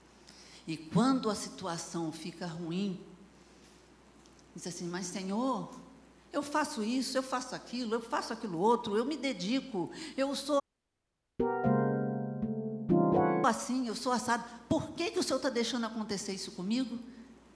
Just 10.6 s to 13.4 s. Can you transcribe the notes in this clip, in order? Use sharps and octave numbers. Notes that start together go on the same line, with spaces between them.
B3 G4 A#4
C#3 G#3 A#3 C5 F5
A3
E3 G3 C4 C#4 D#4 F4
F4 A4 B4 C#5 F#5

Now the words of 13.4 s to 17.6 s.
assim, eu sou assado. Por que, que o Senhor está deixando acontecer isso comigo?